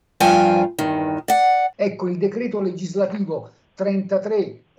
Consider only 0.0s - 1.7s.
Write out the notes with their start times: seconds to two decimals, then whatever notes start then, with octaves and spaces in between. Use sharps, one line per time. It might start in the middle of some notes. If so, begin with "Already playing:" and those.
0.20 G2 F3 C5 G5 G#5
0.79 E2 G2 D#3
1.28 D5 F#5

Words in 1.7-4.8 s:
Ecco, il decreto legislativo 33